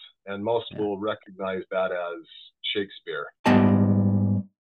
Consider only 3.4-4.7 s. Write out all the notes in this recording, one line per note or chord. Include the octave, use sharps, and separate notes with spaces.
G#2 G3 B3 D5 D#5 A5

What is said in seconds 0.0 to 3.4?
and most yeah. will recognize that as Shakespeare.